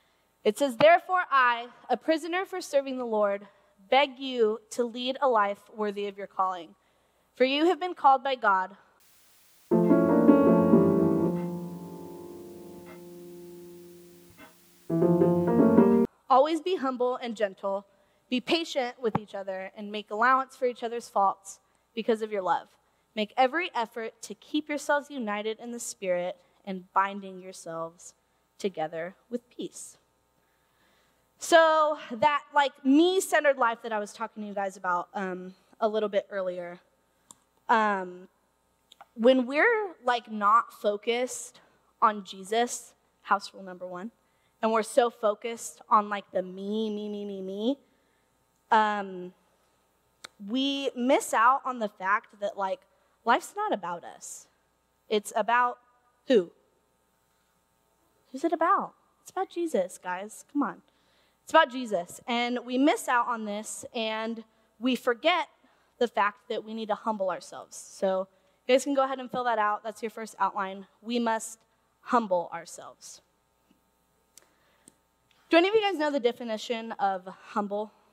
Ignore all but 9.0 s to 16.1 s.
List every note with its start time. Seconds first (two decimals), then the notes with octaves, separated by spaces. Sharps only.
9.71 F3 A3
9.90 C#4 E4
10.09 A#3 D4
10.28 A3 C#4
10.46 F3 A3
10.72 E3 G3
10.98 E3
11.23 F3
14.90 E3
15.02 F3
15.21 F3
15.47 A#3
15.59 A3 C#4
15.77 G3 A#3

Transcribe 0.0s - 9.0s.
It says, Therefore, I, a prisoner for serving the Lord, beg you to lead a life worthy of your calling. For you have been called by God.